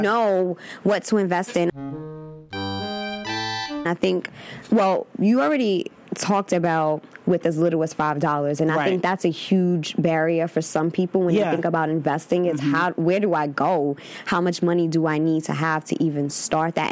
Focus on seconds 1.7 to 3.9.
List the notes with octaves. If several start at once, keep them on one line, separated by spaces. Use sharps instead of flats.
C#3
D#3
G2 G5
G#3
A2 G5 A5 B5
D4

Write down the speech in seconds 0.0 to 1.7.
know what to invest in?